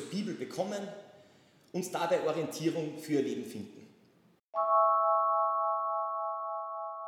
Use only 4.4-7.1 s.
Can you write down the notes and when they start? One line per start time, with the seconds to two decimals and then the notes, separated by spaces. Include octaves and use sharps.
4.54 E5 G#5 C#6 E6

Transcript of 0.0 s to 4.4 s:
Bibel bekommen und dabei Orientierung für ihr Leben finden.